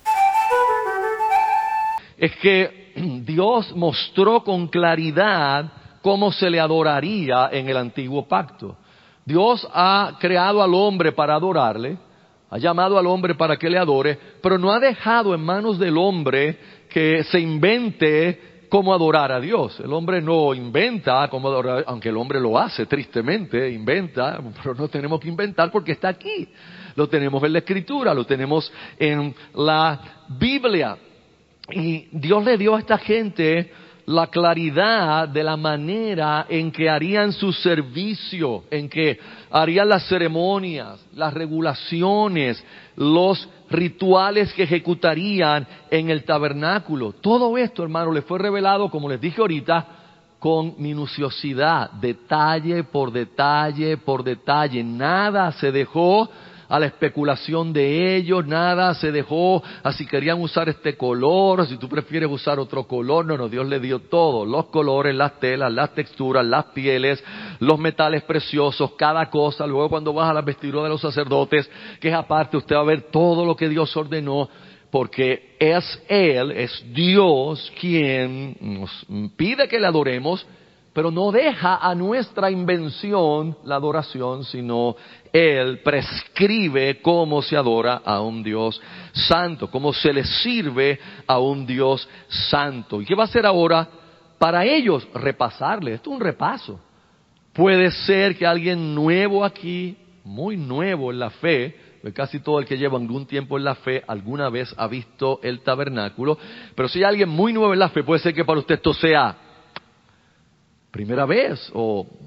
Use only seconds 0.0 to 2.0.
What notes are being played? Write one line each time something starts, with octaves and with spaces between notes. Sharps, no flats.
A5
G5
A5
B4
A4
G4
A4
A5
G5
A5
G5
A5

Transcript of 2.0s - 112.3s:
es que Dios mostró con claridad cómo se le adoraría en el antiguo pacto. Dios ha creado al hombre para adorarle, ha llamado al hombre para que le adore, pero no ha dejado en manos del hombre que se invente cómo adorar a Dios. El hombre no inventa cómo adorar, aunque el hombre lo hace tristemente, inventa, pero no tenemos que inventar porque está aquí. Lo tenemos en la escritura, lo tenemos en la Biblia. Y Dios le dio a esta gente la claridad de la manera en que harían su servicio, en que harían las ceremonias, las regulaciones, los rituales que ejecutarían en el tabernáculo. Todo esto, hermano, les fue revelado, como les dije ahorita, con minuciosidad, detalle por detalle por detalle. Nada se dejó a la especulación de ellos, nada se dejó a si querían usar este color, si tú prefieres usar otro color, no, no, Dios le dio todo, los colores, las telas, las texturas, las pieles, los metales preciosos, cada cosa, luego cuando vas a la vestidura de los sacerdotes, que es aparte, usted va a ver todo lo que Dios ordenó, porque es Él, es Dios quien nos pide que le adoremos, pero no deja a nuestra invención la adoración, sino Él prescribe cómo se adora a un Dios santo, cómo se le sirve a un Dios santo. ¿Y qué va a hacer ahora? Para ellos repasarle, esto es un repaso. Puede ser que alguien nuevo aquí, muy nuevo en la fe, pues casi todo el que lleva algún tiempo en la fe alguna vez ha visto el tabernáculo, pero si hay alguien muy nuevo en la fe, puede ser que para usted esto sea primera vez o